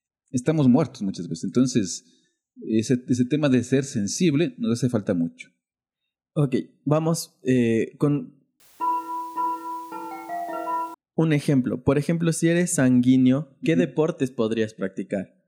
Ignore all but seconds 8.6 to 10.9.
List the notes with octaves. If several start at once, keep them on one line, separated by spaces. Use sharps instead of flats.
E4 B4 B5
E4 B4 B5
E4 B4 A5
G5
F5
E4 B4 E5
B5